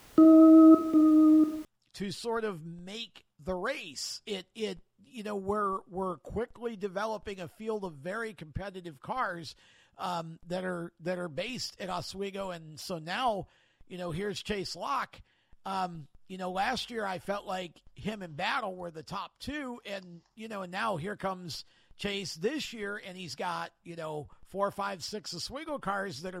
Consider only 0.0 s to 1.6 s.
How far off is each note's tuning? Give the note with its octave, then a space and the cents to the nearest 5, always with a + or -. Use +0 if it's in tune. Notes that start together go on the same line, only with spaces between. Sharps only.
D#4 +45
D#4 -5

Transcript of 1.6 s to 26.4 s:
to sort of make the race. It it you know we're we're quickly developing a field of very competitive cars um, that are that are based at Oswego, and so now you know here's Chase Locke. Um, you know, last year I felt like him and Battle were the top two, and you know, and now here comes Chase this year, and he's got, you know, four, five, six Oswego cars that are